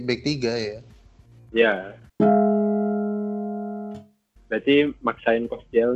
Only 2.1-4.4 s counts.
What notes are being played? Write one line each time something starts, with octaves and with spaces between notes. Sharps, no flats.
G#3 E5 F5